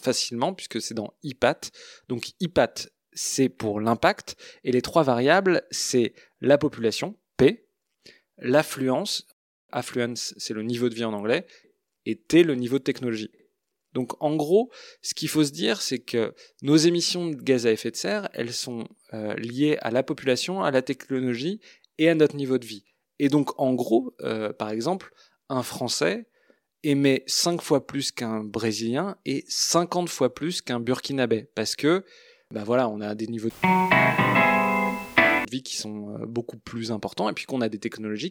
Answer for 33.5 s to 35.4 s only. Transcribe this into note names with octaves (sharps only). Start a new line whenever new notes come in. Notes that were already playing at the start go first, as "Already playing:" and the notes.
F#3
C3 D#3 G#3 E4 F#4
B2 D3 F3 G3
G3 B3 G#4 C5 E5
A3 B3 D4 E4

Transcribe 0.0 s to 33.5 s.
facilement puisque c'est dans IPAT. Donc IPAT, c'est pour l'impact et les trois variables, c'est la population, P, l'affluence, affluence, c'est le niveau de vie en anglais, et T, le niveau de technologie. Donc en gros, ce qu'il faut se dire, c'est que nos émissions de gaz à effet de serre, elles sont euh, liées à la population, à la technologie et à notre niveau de vie. Et donc en gros, euh, par exemple, un Français émet 5 fois plus qu'un Brésilien et 50 fois plus qu'un Burkinabé. Parce que, bah voilà, on a des niveaux